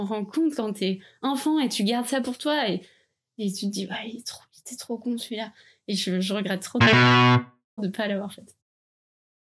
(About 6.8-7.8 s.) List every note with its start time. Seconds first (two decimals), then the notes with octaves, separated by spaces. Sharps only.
6.81 A#2
6.87 A3
6.93 B2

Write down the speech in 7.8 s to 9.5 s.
de pas l'avoir fait.